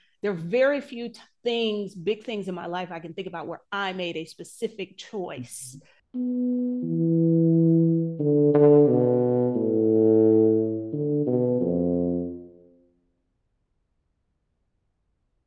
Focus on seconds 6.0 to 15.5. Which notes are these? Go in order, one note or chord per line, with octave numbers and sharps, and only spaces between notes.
B3
E3
D3
D3
B2
A2
D3
B2
F2